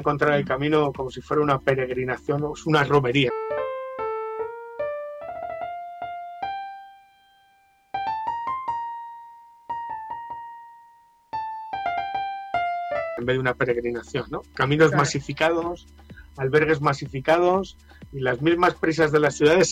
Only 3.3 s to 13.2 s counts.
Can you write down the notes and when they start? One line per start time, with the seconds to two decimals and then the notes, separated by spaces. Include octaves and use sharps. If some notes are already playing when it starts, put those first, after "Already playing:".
Already playing: A4
3.51 D5
3.57 C5
3.99 A4
4.39 A#4
4.79 D5
5.21 E5
5.28 F5
5.35 E5
5.43 F5
5.50 E5
5.61 F5
6.02 F5
6.42 G5
7.94 G5
8.07 A5
8.27 A#5
8.47 C6
8.68 A#5
9.70 A#5
9.90 A5
10.10 A#5
10.30 A#5
11.33 A5
11.73 G5
11.86 F5
11.98 G5
12.14 G5
12.54 F5
12.91 D5
12.95 E5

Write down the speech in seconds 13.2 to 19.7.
en vez de una peregrinación, ¿no? Caminos Claro. masificados, albergues masificados y las mismas prisas de las ciudades